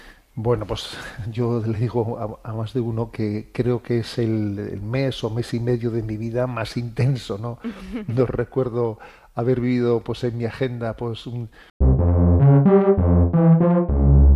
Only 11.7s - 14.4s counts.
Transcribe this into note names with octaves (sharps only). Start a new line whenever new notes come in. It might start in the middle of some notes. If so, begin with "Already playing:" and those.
C2
F2
C#3
G3
F2
E3
F3
C#2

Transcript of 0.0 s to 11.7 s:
Bueno, pues yo le digo a, más de uno que creo que es el, mes o mes y medio de mi vida más intenso, ¿no? No recuerdo haber vivido pues en mi agenda pues un,